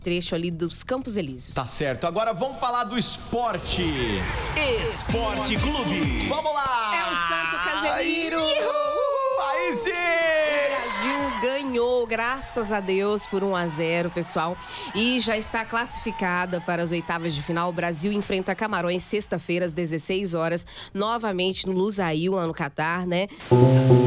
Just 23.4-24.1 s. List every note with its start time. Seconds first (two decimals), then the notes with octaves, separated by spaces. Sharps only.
23.51 B2
23.62 C3
23.90 B2